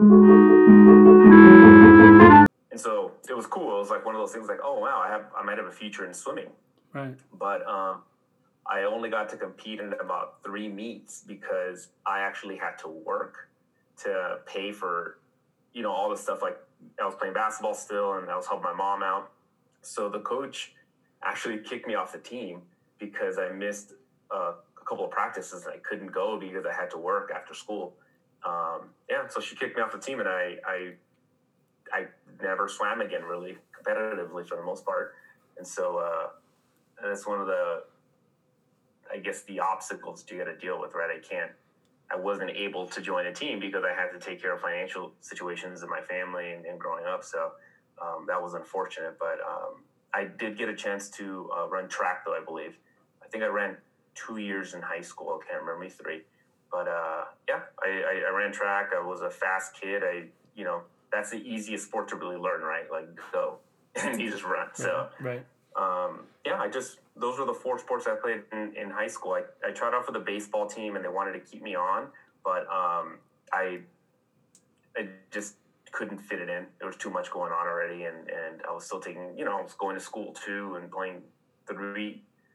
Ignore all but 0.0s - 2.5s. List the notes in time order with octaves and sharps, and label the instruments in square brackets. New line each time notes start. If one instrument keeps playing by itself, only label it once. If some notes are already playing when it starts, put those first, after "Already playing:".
Already playing: [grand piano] G#3
F#4
[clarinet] D#4
[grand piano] F#4
F#4
G#3
F#4
F#4
[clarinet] D#4
[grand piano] G#3
[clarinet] E4
[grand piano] F#3
G#2
G#2
G#2
[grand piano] G#2 [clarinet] F4
[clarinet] D4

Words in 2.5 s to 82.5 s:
and so it was cool. It was like one of those things like, oh wow, I have I might have a future in swimming. Right. But um, I only got to compete in about three meets because I actually had to work to pay for, you know, all the stuff like I was playing basketball still and I was helping my mom out. So the coach actually kicked me off the team because I missed uh, a couple of practices and I couldn't go because I had to work after school. Um, yeah, so she kicked me off the team, and I, I, I never swam again really competitively for the most part. And so, uh, and it's one of the, I guess, the obstacles you got to deal with, right? I can't, I wasn't able to join a team because I had to take care of financial situations in my family and, and growing up. So um, that was unfortunate, but um, I did get a chance to uh, run track, though I believe. I think I ran two years in high school. I can't remember me three, but uh, yeah, I, I, I, ran track. I was a fast kid. I you know that's the easiest sport to really learn, right? Like go and you just run. So right. Um, yeah, I just those were the four sports I played in, in high school. I, I tried out for the baseball team and they wanted to keep me on, but um, I I just couldn't fit it in. There was too much going on already, and and I was still taking you know I was going to school too and playing three